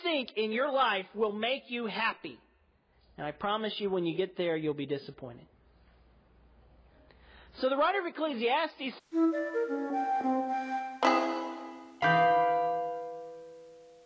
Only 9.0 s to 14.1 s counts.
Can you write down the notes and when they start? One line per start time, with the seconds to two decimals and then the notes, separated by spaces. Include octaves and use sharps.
9.13 E4
9.32 D5
9.54 A#4
9.68 C#4
9.92 G5
10.23 C4
10.48 G5
11.03 C4 E4 G#4
12.02 E3 G#4 F5 B5 D6 G6